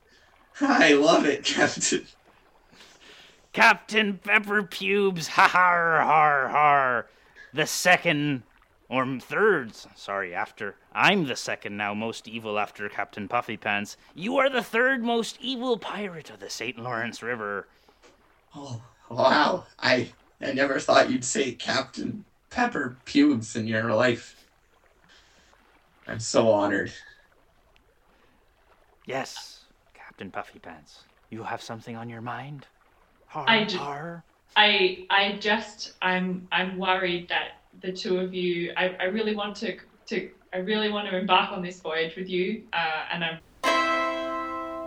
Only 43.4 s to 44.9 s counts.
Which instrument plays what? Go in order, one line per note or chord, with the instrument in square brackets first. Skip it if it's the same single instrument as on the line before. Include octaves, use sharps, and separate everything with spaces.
[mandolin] C4 E4 C5 E5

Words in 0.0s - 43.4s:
I love it, Captain. Captain Pepper Pubes, ha har har har. The second or thirds, sorry, after I'm the second now most evil after Captain Puffy Pants. You are the third most evil pirate of the St. Lawrence River. Oh, wow. I I never thought you'd say Captain Pepper Pubes in your life. I'm so honored. Yes, Captain Puffy Pants. You have something on your mind? Har I do. har. I I just I'm I'm worried that the two of you I, I really want to to I really want to embark on this voyage with you uh, and I'm